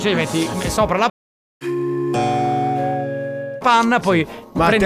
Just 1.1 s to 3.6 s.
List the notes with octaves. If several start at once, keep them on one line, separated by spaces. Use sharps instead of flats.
C#3 F4
A#2 F#5
C#5